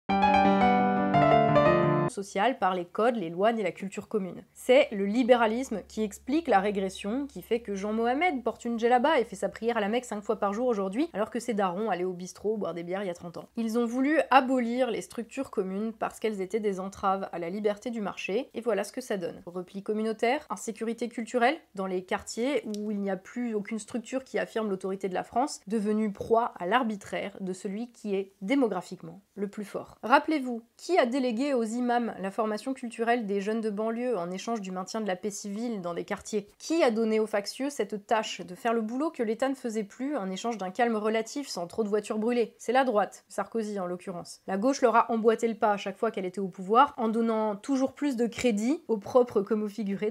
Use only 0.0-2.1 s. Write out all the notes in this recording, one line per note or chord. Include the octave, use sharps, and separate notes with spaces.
G3 G5
G#5
D4
G5
G3
B3 F#5
G3
D4
D3 F5
E5
A3 F5
D3
D5
F3 D#5
D3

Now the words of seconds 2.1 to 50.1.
sociale par les codes, les lois et la culture commune. C'est le libéralisme qui explique la régression, qui fait que Jean Mohamed porte une djellaba et fait sa prière à la Mecque cinq fois par jour aujourd'hui, alors que ses darons allaient au bistrot boire des bières il y a 30 ans. Ils ont voulu abolir les structures communes parce qu'elles étaient des entraves à la liberté du marché, et voilà ce que ça donne. Repli communautaire, insécurité culturelle, dans les quartiers où il n'y a plus aucune structure qui affirme l'autorité de la France, devenue proie à l'arbitraire de celui qui est démographiquement le plus fort. Rappelez-vous, qui a délégué aux imams la formation culturelle des jeunes de banlieue en échange du maintien de la paix civile dans des quartiers? Qui a donné aux factieux cette tâche de faire le boulot que l'État ne faisait plus en échange d'un calme relatif sans trop de voitures brûlées? C'est la droite, Sarkozy en l'occurrence. La gauche leur a emboîté le pas à chaque fois qu'elle était au pouvoir en donnant toujours plus de crédit, aux propres comme aux figurés